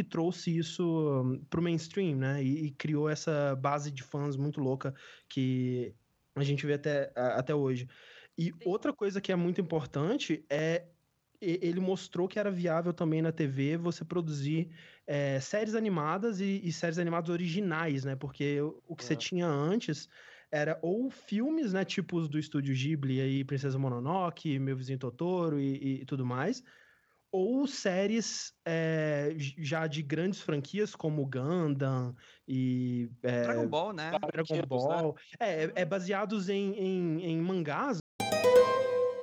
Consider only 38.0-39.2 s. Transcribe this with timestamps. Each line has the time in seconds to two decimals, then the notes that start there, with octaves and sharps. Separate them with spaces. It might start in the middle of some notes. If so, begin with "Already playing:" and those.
38.20 G5
38.32 D#5
38.44 B4
38.56 C5